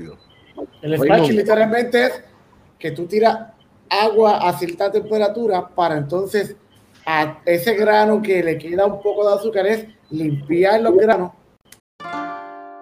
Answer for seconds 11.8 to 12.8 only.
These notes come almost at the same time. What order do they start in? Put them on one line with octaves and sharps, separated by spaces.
D5 F4 F5 D4 G4